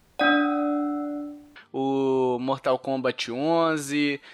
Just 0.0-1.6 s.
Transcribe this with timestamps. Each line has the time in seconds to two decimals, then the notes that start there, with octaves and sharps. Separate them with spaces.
0.19 D4 D5 F#5 E6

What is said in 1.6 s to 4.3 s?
o Mortal Kombat 11.